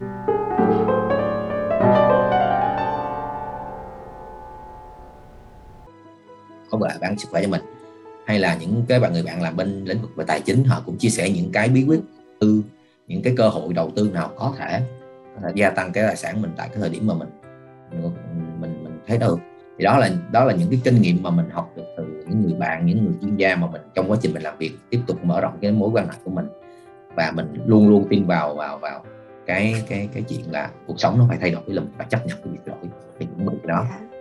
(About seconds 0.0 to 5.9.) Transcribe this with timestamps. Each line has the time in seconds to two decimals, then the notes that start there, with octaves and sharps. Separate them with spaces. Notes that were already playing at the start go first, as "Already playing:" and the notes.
Already playing: B2 G3
0.28 G#4
0.50 F#4
0.58 A2 F#3 G4
0.68 G#4
0.79 A4
0.88 C5
1.10 C#5
1.19 D5
1.50 D5
1.70 E5
1.80 B2 G3 D#5
1.95 D5
2.10 C5
2.32 F#5
2.40 F5
2.50 G5
2.61 G#5
2.78 A5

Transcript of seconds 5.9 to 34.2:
có vệ bán sức khỏe cho mình. Hay là những cái bạn người bạn làm bên lĩnh vực về tài chính họ cũng chia sẻ những cái bí quyết tư những cái cơ hội đầu tư nào có thể gia tăng cái tài sản mình tại cái thời điểm mà mình mình mình thấy được. Thì đó là đó là những cái kinh nghiệm mà mình học được từ những người bạn những người chuyên gia mà mình trong quá trình mình làm việc tiếp tục mở rộng cái mối quan hệ của mình. Và mình luôn luôn tin vào vào vào cái cái cái chuyện là cuộc sống nó phải thay đổi là mình phải chấp nhận cái việc đổi thì cũng bị đó. Dạ.